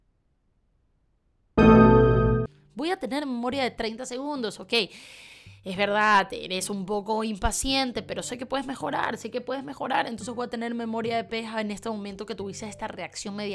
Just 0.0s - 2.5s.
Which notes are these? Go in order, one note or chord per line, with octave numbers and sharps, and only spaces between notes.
A1 B2 A3 A4 D#6 G6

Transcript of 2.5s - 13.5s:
Voy a tener memoria de 30 segundos, ok. Es verdad, eres un poco impaciente, pero sé que puedes mejorar, sé que puedes mejorar. Entonces voy a tener memoria de pez en este momento que tuviste esta reacción media